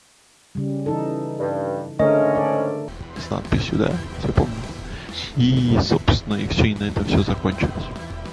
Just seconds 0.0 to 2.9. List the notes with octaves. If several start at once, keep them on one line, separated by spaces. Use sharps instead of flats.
C#3 G3
E3 D#4 A4
G2
G#2 D3 A3 C#4 A#4 D#5
A4 D5